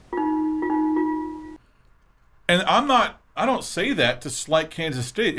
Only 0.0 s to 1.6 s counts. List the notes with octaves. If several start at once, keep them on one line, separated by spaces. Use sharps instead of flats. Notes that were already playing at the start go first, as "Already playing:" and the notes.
F4
D#4
F4
D#4
F4